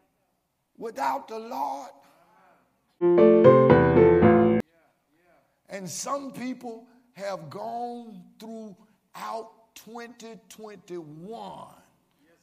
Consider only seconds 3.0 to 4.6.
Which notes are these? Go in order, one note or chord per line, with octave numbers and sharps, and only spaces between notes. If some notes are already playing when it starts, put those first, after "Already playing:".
Already playing: F3
A3 D5
C3 C5
E2 B4
F3 A4
A1 F4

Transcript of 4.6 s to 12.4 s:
And some people have gone throughout 2021